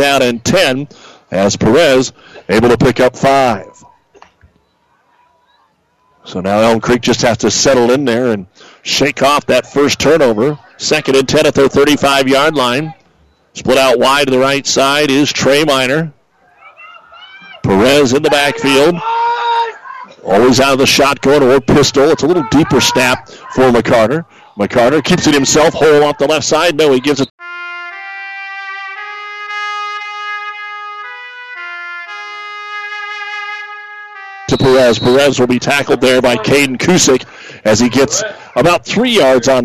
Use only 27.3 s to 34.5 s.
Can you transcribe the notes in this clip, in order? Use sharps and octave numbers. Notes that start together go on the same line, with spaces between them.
F4
G4
G#4
G#4
G#4
G#4
B4
F4
G#4
G#4
G4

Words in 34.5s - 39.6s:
to Perez. Perez will be tackled there by Caden Kusick as he gets about three yards on